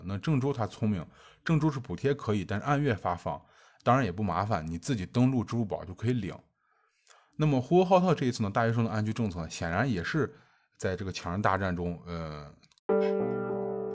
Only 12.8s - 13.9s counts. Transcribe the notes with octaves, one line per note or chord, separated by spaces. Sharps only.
G3 A4
B1
G3